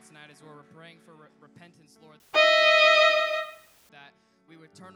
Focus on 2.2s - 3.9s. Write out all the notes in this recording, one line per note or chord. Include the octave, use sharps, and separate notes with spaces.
D#5 E5